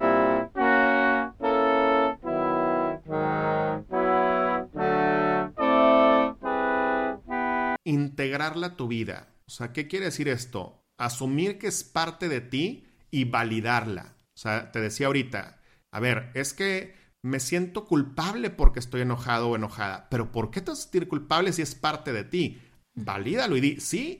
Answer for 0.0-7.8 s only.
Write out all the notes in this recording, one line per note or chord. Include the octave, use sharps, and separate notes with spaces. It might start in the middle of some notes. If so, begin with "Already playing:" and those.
Already playing: A#2 G3 C4 E4
A#3 C#4 F#4
A#3 C#4 E4 A4
D#3 F#3 B3 E4
G#2 D#3 F#3
F#3 B3 E4
D3 F#3 A3
A3 C4 E4 A4 D5
G3 C4 E4 G#4 B4
B3 E4 G4 B4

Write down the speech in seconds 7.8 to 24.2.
integrarla a tu vida. O sea, ¿qué quiere decir esto? Asumir que es parte de ti y validarla. O sea, te decía ahorita, a ver, es que me siento culpable porque estoy enojado o enojada, pero ¿por qué te vas a sentir culpable si es parte de ti? Valídalo y di, sí,